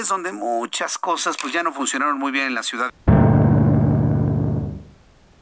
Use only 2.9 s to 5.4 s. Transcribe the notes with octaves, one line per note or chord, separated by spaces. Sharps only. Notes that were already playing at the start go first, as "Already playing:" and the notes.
D2 G2 A#2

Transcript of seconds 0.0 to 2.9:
es donde muchas cosas pues ya no funcionaron muy bien en la Ciudad